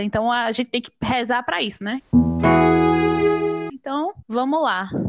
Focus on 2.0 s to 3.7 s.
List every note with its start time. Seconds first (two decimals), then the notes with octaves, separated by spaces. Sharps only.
2.13 E2
2.43 E3 F#4 G#4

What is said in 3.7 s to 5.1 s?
Então, vamos lá.